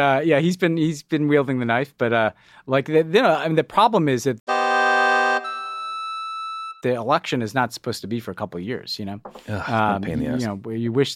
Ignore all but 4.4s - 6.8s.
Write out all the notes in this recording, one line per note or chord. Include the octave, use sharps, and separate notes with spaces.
B3 G4 C5 D#5
E6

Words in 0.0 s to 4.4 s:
uh, yeah, he's been he's been wielding the knife. But uh, like the, you know, I mean, the problem is that